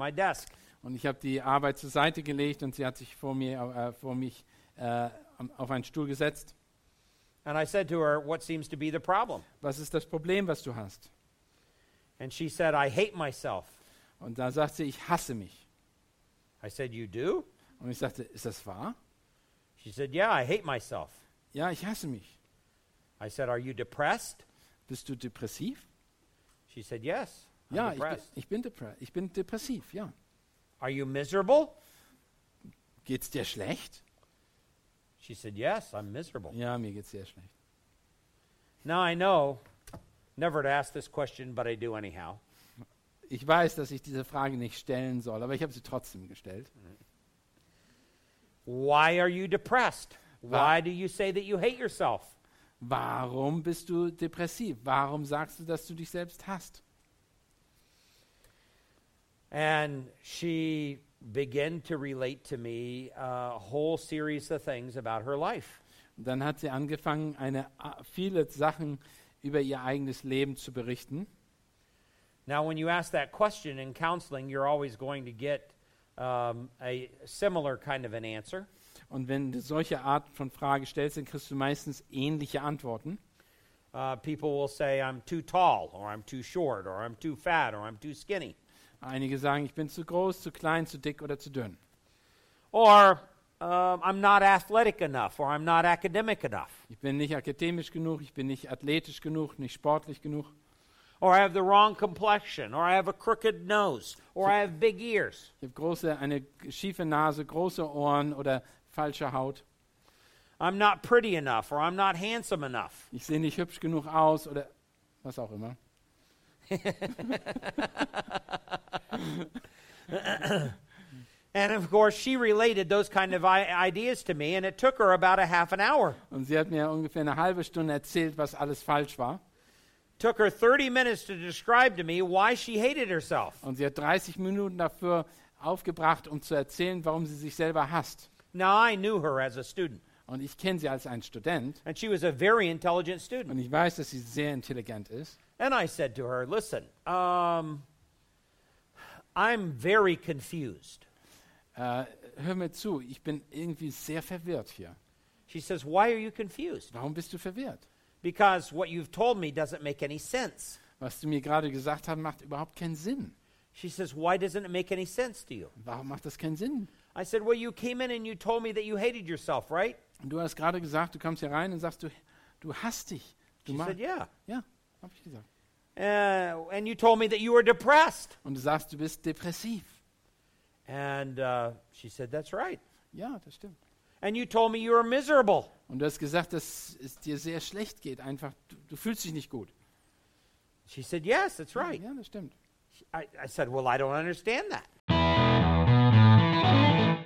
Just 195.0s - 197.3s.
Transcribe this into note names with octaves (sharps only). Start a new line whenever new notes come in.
E2 E4
B2
E2
B2
A2
E3
E4
A2 F#4
C#4
D4
E3
A3